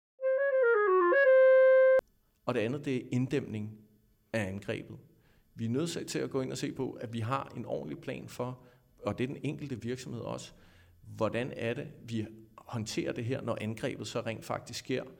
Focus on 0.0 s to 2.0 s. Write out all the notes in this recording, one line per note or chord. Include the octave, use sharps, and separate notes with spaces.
C5
C#5
C5
A#4
G#4
F#4
F4
C#5
C5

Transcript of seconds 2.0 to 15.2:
og det andet, det er inddæmning af angrebet. Vi er nødt til at gå ind og se på, at vi har en ordentlig plan for, og det er den enkelte virksomhed også, hvordan er det, vi håndterer det her, når angrebet så rent faktisk sker.